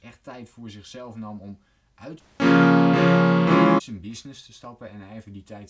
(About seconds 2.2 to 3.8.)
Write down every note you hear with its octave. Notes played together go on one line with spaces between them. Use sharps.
C#3 F3 A#3 C#4
C#3 F3 A#3 C#4
E3 G#3 C#4 F4